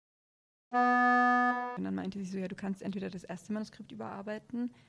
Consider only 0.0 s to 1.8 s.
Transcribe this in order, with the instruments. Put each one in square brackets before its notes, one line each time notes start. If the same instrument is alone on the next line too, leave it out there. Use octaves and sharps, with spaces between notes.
[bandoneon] B3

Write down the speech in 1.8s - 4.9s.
Und dann meinte sie so, ja, du kannst entweder das erste Manuskript überarbeiten